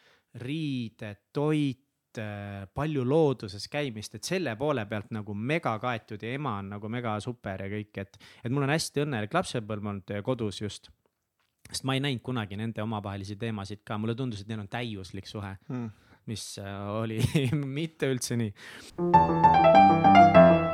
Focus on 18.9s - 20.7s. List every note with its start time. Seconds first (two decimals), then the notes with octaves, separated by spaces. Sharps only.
18.98 F3
19.14 E2 A5
19.29 E3
19.44 E2 A5
19.54 G5
19.59 E3
19.64 E5
19.74 G2 G5
19.89 E3
20.04 G2 G5
20.15 F5
20.19 E3
20.34 F2 E5
20.50 E3